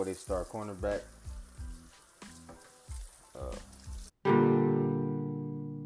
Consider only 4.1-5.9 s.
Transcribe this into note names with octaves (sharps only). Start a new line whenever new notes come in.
A#2 D3 G3